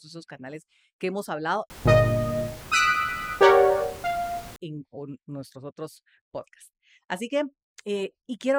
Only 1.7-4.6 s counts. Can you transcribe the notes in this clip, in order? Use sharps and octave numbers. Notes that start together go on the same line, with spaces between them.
G1 A#2 D#5
D#6 E6 F#6 B6 D7
G4 A#4 C#5 D5 F#5
F5